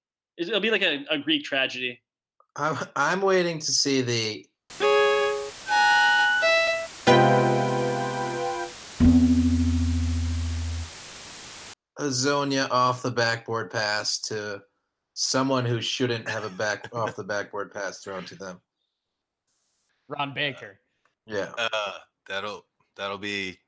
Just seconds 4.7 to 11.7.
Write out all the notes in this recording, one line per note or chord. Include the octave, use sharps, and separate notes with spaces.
G#4 C#5
G#5 A#5 F#6
E5
C3 G#3 B3 F4 B4 G5
E2 C4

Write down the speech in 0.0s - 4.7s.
It'll be like a, a Greek tragedy. I'm I'm waiting to see the